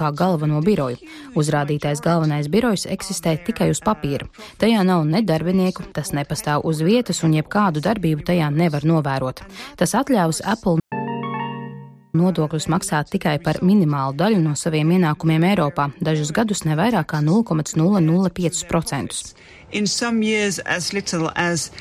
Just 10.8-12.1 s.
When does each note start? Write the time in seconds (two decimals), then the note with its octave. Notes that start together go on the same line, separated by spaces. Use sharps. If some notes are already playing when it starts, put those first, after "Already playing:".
10.92 C#3 G3 A#3 A5
11.08 A#5
11.23 C#6
11.34 A5
11.39 A#5